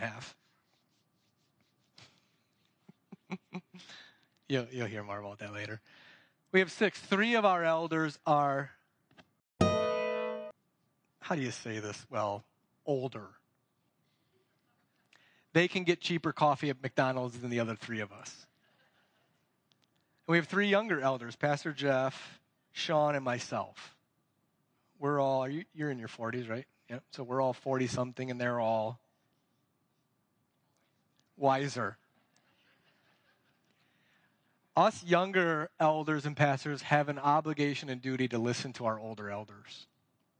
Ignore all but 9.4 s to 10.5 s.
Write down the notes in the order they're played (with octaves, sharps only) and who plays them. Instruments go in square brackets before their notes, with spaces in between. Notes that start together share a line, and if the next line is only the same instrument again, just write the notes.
[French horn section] A3 B4 [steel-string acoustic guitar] D#5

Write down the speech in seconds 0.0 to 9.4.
a half. you'll, you'll hear more about that later. We have six. Three of our elders are,